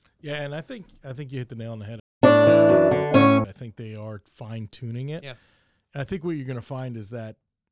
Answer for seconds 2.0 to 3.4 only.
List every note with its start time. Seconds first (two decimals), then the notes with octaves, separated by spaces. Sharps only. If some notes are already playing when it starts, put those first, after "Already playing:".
2.23 A2 D4 D5
2.47 E3
2.69 F#2
2.91 D3
3.14 A2 C#4 C#5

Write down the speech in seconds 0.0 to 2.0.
Yeah, and I think I think you hit the nail on the head.